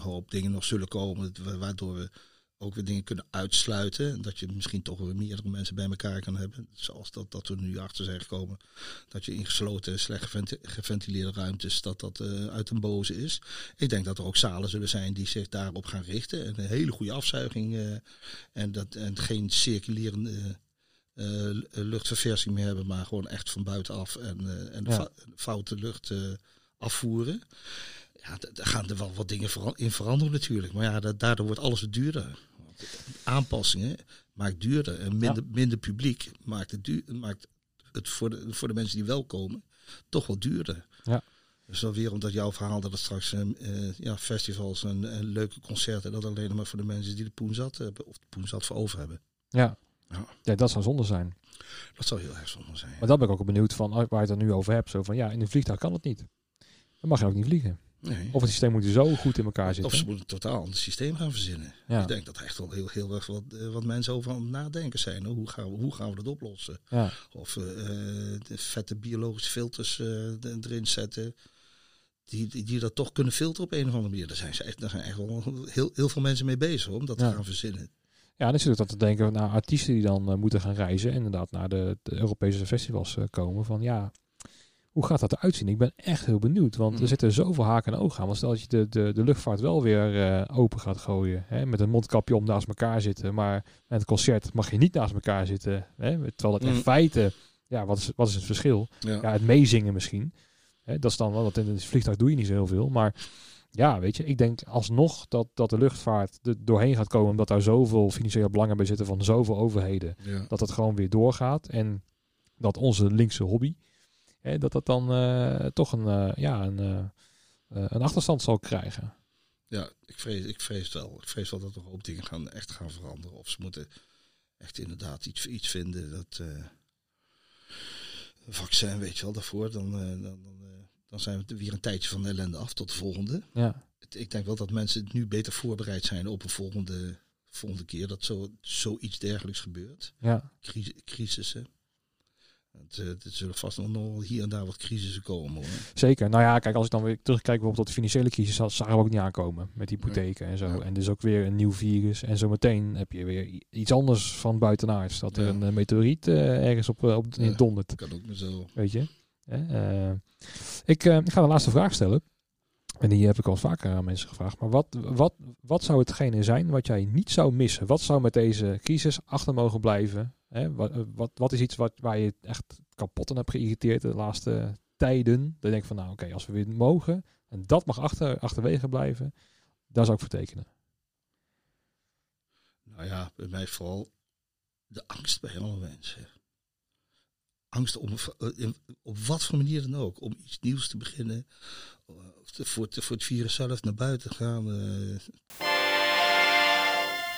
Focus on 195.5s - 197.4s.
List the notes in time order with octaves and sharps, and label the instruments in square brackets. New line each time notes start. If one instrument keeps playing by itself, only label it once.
[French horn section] G2 F3 D4 [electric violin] C6 A6
[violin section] F5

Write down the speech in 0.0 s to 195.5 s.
hoop dingen nog zullen komen. wa- Waardoor we ook weer dingen kunnen uitsluiten. En dat je misschien toch weer meerdere mensen bij elkaar kan hebben. Zoals dat, dat we nu achter zijn gekomen. Dat je in gesloten, slecht geventi- geventileerde ruimtes, dat dat eh, uit een boze is. Ik denk dat er ook zalen zullen zijn die zich daarop gaan richten. En een hele goede afzuiging. eh, en, dat, en geen circulerende eh, luchtverversing meer hebben, maar gewoon echt van buitenaf en, eh, en Ja. foute lucht eh, afvoeren. Ja, daar gaan er wel wat dingen in veranderen natuurlijk. Maar ja, da- daardoor wordt alles duurder. Aanpassingen maakt duurder. En minder, minder publiek maakt het, duur, maakt het voor de, voor de mensen die wel komen toch wel duurder. Ja. Dus dan weer omdat jouw verhaal dat het straks ja, festivals en, en leuke concerten, dat alleen maar voor de mensen die de poen zat hebben, of de poen zat voor over hebben. Ja. Ja. ja, dat zou zonde zijn. Dat zou heel erg zonde zijn. Maar dan ben ik ook benieuwd van waar je het er nu over hebt. Zo van ja, in een vliegtuig kan het niet. Dan mag je ook niet vliegen. Nee. Of het systeem moet zo goed in elkaar Of ze zitten. moeten een totaal ander systeem gaan verzinnen. Ja. Ik denk dat echt wel heel, heel erg wat, eh, wat mensen over aan het nadenken zijn. Hoe gaan we, hoe gaan we dat oplossen? Ja. Of eh, de vette biologische filters eh, erin zetten. Die, die, die dat toch kunnen filteren op een of andere manier. Daar zijn, ze echt, daar zijn echt wel heel, heel veel mensen mee bezig om dat Ja. te gaan verzinnen. Ja, dan zit ik dan te denken naar artiesten die dan eh, moeten gaan reizen. En inderdaad naar de, de Europese festivals eh, komen. Van ja, hoe gaat dat eruit zien? Ik ben echt heel benieuwd. Want er Mm. zitten zoveel haken en ogen aan. Want stel dat je de, de, de luchtvaart wel weer eh, open gaat gooien. Hè, met een mondkapje om naast elkaar zitten. Maar met het concert mag je niet naast elkaar zitten. Hè, terwijl dat in Mm. feite, ja, wat is, wat is het verschil? Ja. Ja, het meezingen misschien. Hè, dat is dan wel, want in het vliegtuig doe je niet zo heel veel. Maar ja, weet je, ik denk alsnog dat, dat de luchtvaart er doorheen gaat komen. Omdat daar zoveel financiële belangen bij zitten van zoveel overheden. Ja. Dat het gewoon weer doorgaat. En dat onze linkse hobby, hè, dat dat dan eh, toch een, eh, ja, een, eh, een achterstand zal krijgen. Ja, ik vrees, ik vrees wel. Ik vrees wel dat er hoop dingen gaan, echt gaan veranderen. Of ze moeten echt inderdaad iets, iets vinden. Dat vaccin, weet je wel, daarvoor. Dan, dan, dan, dan zijn we weer een tijdje van de ellende af tot de volgende. Ja, Ik denk wel dat mensen nu beter voorbereid zijn op een volgende, volgende keer dat zo, zoiets dergelijks gebeurt. ja, Cris, crisissen. Het, eh, er zullen vast nog hier en daar wat crisissen komen hoor. zeker. Nou ja, kijk, als ik dan weer terugkijk bijvoorbeeld tot de financiële crisis, dat zagen we ook niet aankomen met hypotheken en zo. Ja. En dus ook weer een nieuw virus. En zometeen heb je weer iets anders van buitenaards. Dat er een meteoriet eh, ergens op, eh, op in dondert. Dat kan ook maar zo. Weet je? Eh, ik, eh, ik ga de laatste vraag stellen. En die heb ik al vaker aan mensen gevraagd. Maar wat, wat, wat zou hetgene zijn wat jij niet zou missen? Wat zou met deze crisis achter mogen blijven? Hè, wat, eh, wat, wat is iets wat, waar je echt kapot aan hebt geïrriteerd de laatste tijden? Dan denk ik van nou oké, als we weer mogen en dat mag achter, achterwege blijven, daar zou ik voor tekenen. Nou ja, bij mij vooral de angst bij alle mensen. Angst om, eh, op wat voor manier dan ook, om iets nieuws te beginnen. eh, of te- voor, het- voor het virus zelf naar buiten te gaan, eh,